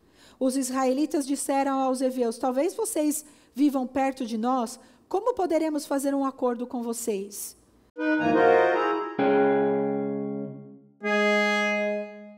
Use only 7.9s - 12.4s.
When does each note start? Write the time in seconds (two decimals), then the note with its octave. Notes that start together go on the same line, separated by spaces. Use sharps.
7.99 D#4 B4
8.20 F2 G#2 E3 A#3 G#5 A#5
8.35 F4 F#4 A#4 C5 D#5
8.74 E4 G#4 A#5
9.19 C#2 C#4 G#4 G5
11.03 G#3 G#4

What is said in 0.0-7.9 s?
Os israelitas disseram aos heveus: Talvez vocês vivam perto de nós, como poderemos fazer um acordo com vocês?